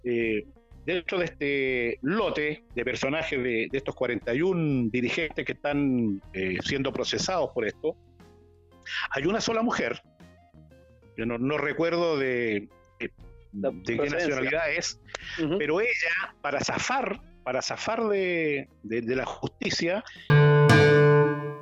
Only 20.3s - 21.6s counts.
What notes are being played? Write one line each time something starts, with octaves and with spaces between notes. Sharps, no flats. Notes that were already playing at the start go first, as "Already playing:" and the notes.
Already playing: D3
D3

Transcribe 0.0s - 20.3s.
Eh, dentro de este lote de personajes de, de estos 41 dirigentes que están siendo procesados por esto, hay una sola mujer, yo no, no recuerdo de de qué nacionalidad es, pero ella, para zafar, para zafar de, la justicia,